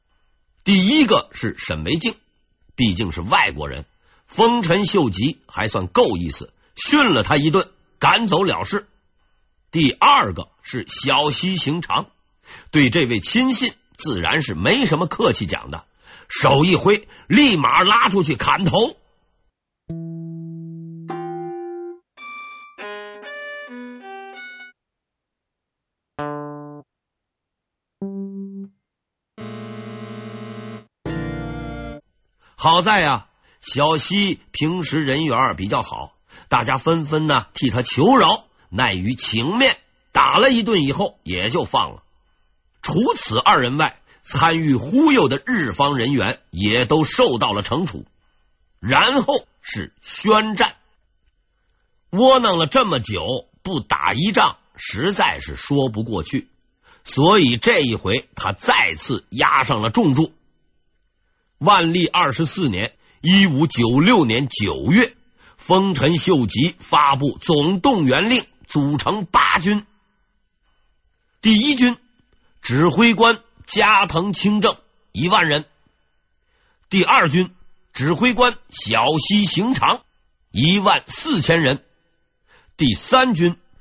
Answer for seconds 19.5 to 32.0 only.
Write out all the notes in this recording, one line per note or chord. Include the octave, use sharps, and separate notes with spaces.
E3
F4 G5
D6
G#3
D5
B3
G4
F#5
D3
G3
A#2 G#3 A3
A#1 D3 E3 A#3 D4 A#4 F5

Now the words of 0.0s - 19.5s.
第一个是沈维敬，毕竟是外国人。丰臣秀吉还算够意思，训了他一顿，赶走了事。第二个是小西行长，对这位亲信自然是没什么客气讲的，手一挥，立马拉出去砍头。